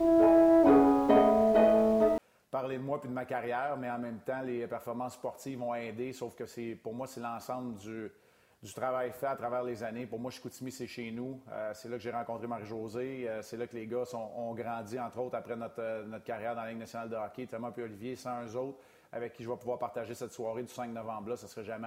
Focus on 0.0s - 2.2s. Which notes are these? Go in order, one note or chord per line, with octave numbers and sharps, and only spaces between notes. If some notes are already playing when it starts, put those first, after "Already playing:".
Already playing: E4
A4 D#5 G#5 B5
C#4 G#4 B4 F#5 B5
A3 G#4 D#5 F#5 B5
A3 E4 B4 D#5 G#5
D#4 A4 E5